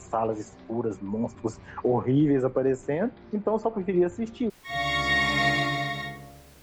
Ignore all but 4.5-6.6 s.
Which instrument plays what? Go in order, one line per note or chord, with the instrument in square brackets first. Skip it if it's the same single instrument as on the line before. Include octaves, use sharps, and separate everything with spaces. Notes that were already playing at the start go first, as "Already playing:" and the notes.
[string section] C#2 D3 F5 C#6 A#6